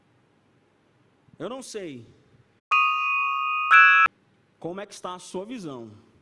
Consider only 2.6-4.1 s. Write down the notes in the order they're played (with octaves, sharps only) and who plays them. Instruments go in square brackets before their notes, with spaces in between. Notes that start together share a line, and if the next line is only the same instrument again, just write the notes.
[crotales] C#6 D#6 D#7 F7
E6 F#6 G#6 D7 E7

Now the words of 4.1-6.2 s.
como é que está a sua visão,